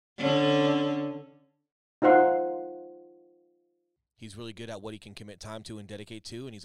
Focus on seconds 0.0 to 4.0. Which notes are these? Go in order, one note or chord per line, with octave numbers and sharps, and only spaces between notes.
D3 C#4
D#4 F4 C5 F#5 C6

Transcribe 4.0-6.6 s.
He's really good at what he can commit time to and dedicate to and he's